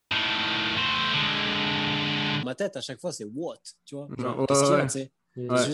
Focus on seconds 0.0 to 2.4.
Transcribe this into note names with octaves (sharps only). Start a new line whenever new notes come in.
A2 D#3
A3 C5
D3 G#3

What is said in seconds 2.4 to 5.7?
ma tête, à chaque fois, c'est what Tu vois? Qu'est-ce qu'il y a tu sais? Je veux